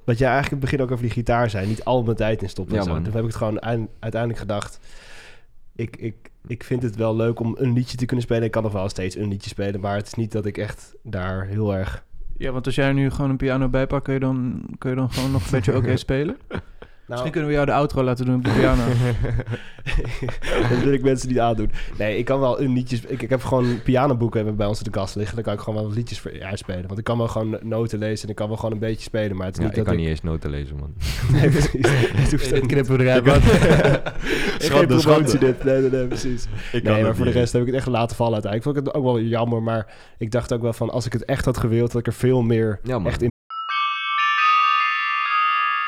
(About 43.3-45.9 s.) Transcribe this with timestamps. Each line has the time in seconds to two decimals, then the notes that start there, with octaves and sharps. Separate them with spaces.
43.50 E6
43.69 D6 G6 C#7 G7
44.18 A6 D7 D#7 F7
44.38 C#6 D#6 G6 B6 D#7 E7
44.80 C7
45.25 D#6 F6 G#6 D7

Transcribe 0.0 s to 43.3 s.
Wat jij eigenlijk in het begin ook over die gitaar zei, niet al mijn tijd in stoppen. Ja. Toen heb ik het gewoon eind- uiteindelijk gedacht... Ik, ik, ik vind het wel leuk om een liedje te kunnen spelen. Ik kan nog wel steeds een liedje spelen, maar het is niet dat ik echt daar heel erg... ja, want als jij er nu gewoon een piano bij pakt, kun je dan, kun je dan gewoon nog een beetje oké spelen? Nou, Misschien kunnen we jou de outro laten doen op de piano. dat wil ik mensen niet aandoen. Nee, ik kan wel een liedje... sp- Ik, ik heb gewoon pianoboeken hebben bij ons in de kast liggen. Dan kan ik gewoon wel wat liedjes voor uitspelen. Want ik kan wel gewoon noten lezen en ik kan wel gewoon een beetje spelen. Maar het is Ja, niet ik dat kan niet eens noten lezen, man. Nee, precies. Het hoeft niet. knippen we eruit. Ik had- Schande, schande. dit. Nee, nee, nee, precies. Ik Nee, maar voor de rest heb ik het echt laten vallen uiteindelijk. Vond ik het ook wel jammer, maar ik dacht ook wel van... als ik het echt had gewild, had ik er veel meer Ja, man, echt in